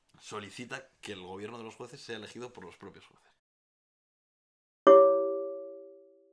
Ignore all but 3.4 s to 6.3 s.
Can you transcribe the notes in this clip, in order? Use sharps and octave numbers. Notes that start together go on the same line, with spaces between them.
E4 G4 C#5 D6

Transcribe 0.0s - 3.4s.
solicita que el gobierno de los jueces sea elegido por los propios jueces.